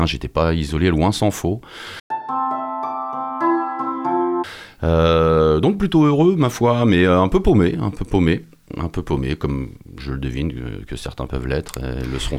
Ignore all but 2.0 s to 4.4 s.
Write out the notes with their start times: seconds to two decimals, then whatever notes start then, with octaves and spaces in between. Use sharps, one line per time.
2.10 A5
2.29 C4
2.51 E5
2.83 D6
3.13 C4
3.40 E4
3.79 C4
4.05 F3